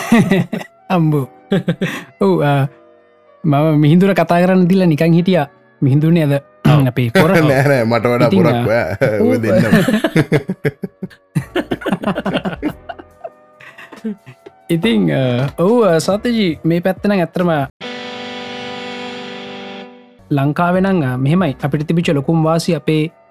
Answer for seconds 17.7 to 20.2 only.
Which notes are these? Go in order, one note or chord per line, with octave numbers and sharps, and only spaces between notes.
G3 A3 B3